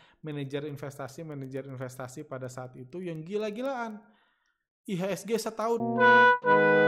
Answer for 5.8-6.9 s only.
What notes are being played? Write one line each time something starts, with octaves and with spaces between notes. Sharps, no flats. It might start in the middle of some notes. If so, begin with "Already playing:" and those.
Already playing: B2 A#3
B4
D#3 G#3 B3 B4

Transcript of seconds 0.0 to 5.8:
manajer investasi, manajer investasi pada saat itu yang gila-gilaan. IHSG setahun